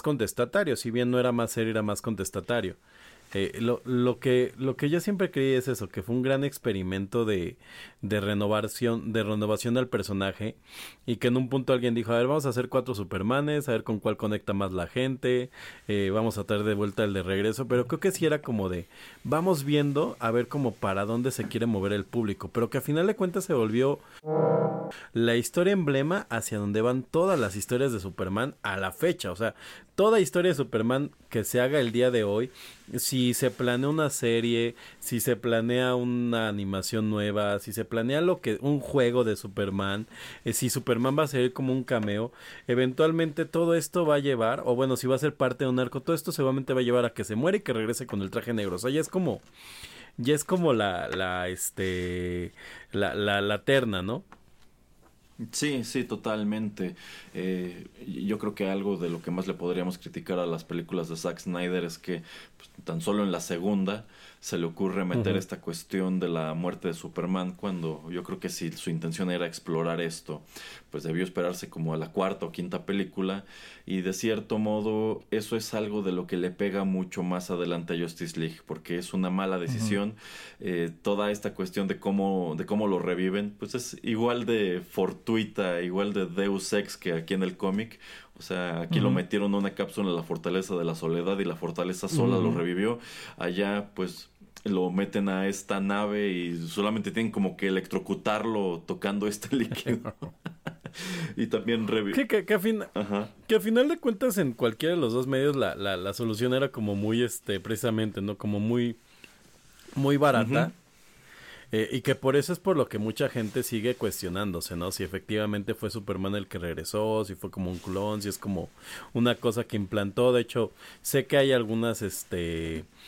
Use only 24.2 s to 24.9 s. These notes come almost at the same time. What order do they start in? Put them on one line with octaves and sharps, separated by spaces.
D#3 E3 G3 C3